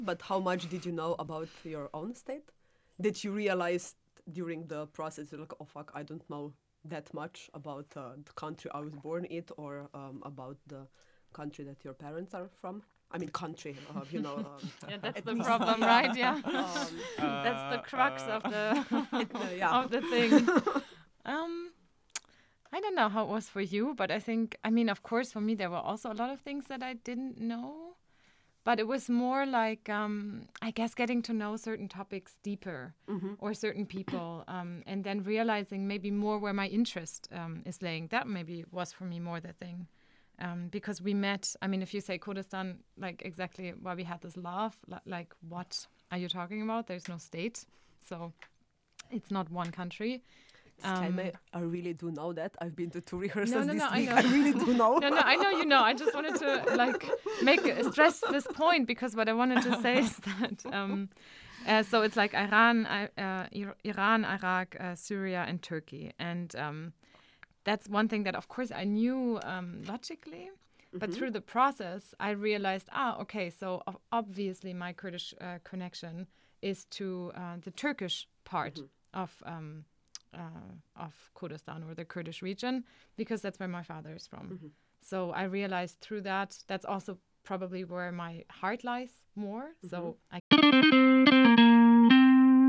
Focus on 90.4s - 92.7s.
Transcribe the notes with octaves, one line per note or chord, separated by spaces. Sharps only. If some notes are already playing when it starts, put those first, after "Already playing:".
D4
D#4
D4
C4
D#4
C4
D4
C4
A#3
A#3
C4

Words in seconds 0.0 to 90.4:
but how much did you know about your own state? Did you realize during the process, you're like, oh fuck, I don't know that much about uh, the country I was born in or um, about the country that your parents are from? I mean, country, uh, you know. Um, Yeah, that's the ethnicity. problem, right? Yeah. um, that's the crux of the uh, yeah. of the thing. um, I don't know how it was for you, but I think I mean, of course, for me there were also a lot of things that I didn't know, but it was more like um, I guess getting to know certain topics deeper Mhm. or certain people, um, and then realizing maybe more where my interest um, is laying. That maybe was for me more the thing. Um, because we met, I mean, if you say Kurdistan, like exactly why we had this love, li- like what are you talking about? There's no state, so it's not one country. Um, I really do know that. I've been to two rehearsals no, this no, I week. know. I really do know. No, no, I know you know. I just wanted to like make stress this point because what I wanted to say is that um, uh, so it's like Iran, uh, Iran, Iraq, uh, Syria, and Turkey, and um, that's one thing that of course I knew um, logically. But through the process, I realized, ah, okay, so obviously my Kurdish uh, connection is to uh, the Turkish part of um, uh, of Kurdistan or the Kurdish region because that's where my father is from. So I realized through that that's also probably where my heart lies more, so I